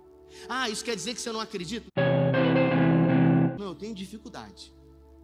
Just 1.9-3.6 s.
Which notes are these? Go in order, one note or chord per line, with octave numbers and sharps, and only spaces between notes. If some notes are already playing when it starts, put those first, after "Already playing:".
E2 C3 C#5
E2 C3 E3 C5
B4
C5
E2 C3 E3
E2 C3 E3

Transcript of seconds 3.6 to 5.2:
Não, eu tenho dificuldade.